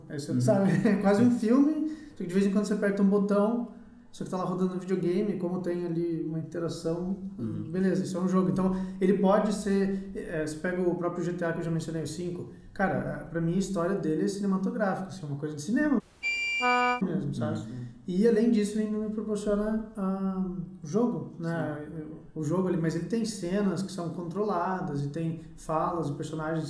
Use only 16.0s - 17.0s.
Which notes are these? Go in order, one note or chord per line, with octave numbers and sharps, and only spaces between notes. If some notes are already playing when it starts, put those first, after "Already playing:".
D7 F7
B3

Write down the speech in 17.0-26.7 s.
mesmo, sabe? E além disso, ele me proporciona ah, o jogo, né? O jogo ali, mas ele tem cenas que são controladas e tem falas e personagens